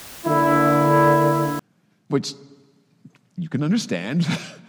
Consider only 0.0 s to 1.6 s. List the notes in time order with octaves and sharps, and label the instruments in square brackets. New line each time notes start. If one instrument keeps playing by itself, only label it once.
[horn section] D3 A#3 E4